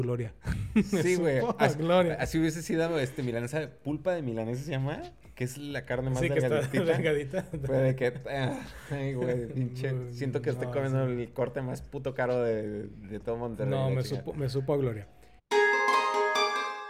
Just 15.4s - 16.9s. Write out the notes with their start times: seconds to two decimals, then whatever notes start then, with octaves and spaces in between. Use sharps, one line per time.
15.51 G#4 A#5
15.73 C5
15.88 C6
15.93 D#5 A#5
16.14 G#4
16.35 G#4 D6
16.56 C5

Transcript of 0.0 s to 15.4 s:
gloria. sí, güey. Así, así, hubiese sido este milanesa, pulpa de milanesa se llama, que es la carne más sí, delgadita. Fue de que, ay, güey, pinche, mm, siento que estoy comiendo el corte más puto caro de, de todo Monterrey. No, me supo, me supo a gloria.